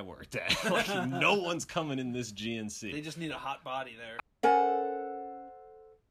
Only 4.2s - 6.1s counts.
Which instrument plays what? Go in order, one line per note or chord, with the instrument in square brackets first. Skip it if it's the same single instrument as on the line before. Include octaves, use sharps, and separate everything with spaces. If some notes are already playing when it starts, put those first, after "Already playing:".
[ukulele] C#4 A#4 G#5 [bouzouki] A4 C5 F#5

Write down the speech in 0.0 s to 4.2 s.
worked at. like, no one's coming in this GNC. They just need a hot body there.